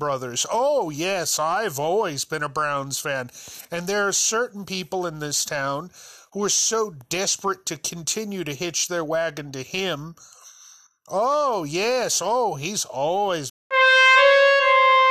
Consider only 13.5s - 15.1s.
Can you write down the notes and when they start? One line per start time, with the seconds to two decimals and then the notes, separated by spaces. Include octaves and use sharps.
13.72 C5
14.17 C#5
14.61 C5